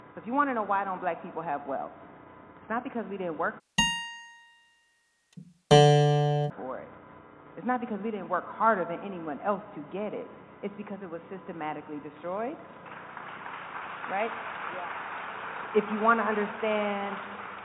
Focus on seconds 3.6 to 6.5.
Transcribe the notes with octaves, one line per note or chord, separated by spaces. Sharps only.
A#5
D3